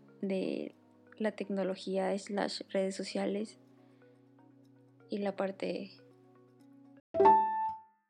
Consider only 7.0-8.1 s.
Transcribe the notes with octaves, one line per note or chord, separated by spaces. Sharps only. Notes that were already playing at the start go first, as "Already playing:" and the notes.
E5
G4
A5